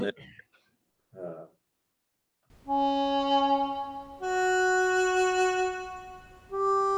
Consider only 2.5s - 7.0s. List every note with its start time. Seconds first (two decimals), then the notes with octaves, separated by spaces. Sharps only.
2.67 C#4
4.21 F#4
6.52 G4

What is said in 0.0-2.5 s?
Year. Uh, I